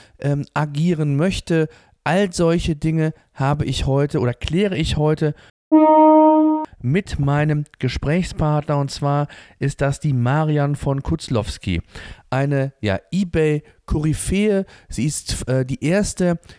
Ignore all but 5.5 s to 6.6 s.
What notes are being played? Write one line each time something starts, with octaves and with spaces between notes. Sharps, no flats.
D#4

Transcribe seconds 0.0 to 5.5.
ähm, agieren möchte? All solche Dinge habe ich heute oder kläre ich heute